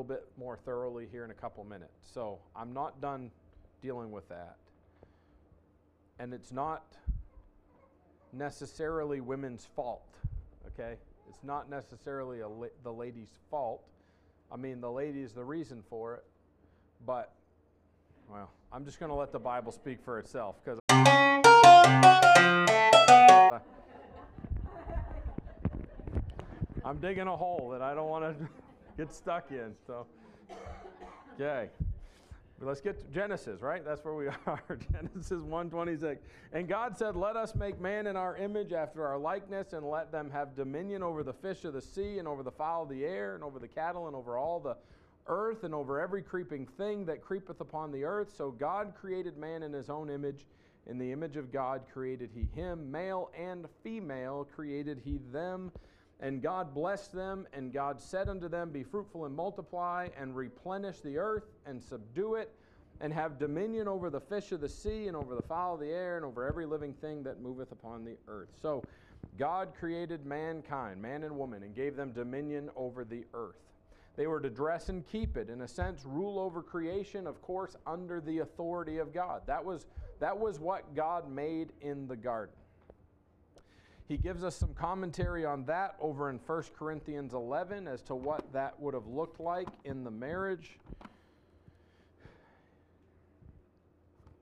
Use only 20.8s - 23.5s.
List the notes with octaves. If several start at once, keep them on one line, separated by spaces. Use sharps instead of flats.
C3
C#4
A#4
F4
C3
F#4
F4
F3
A3
E5
B3
F#3